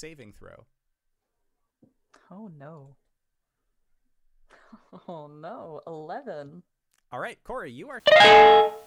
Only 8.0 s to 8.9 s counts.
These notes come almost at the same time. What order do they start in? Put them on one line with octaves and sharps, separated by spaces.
D5 D#5 F5 G#5 A4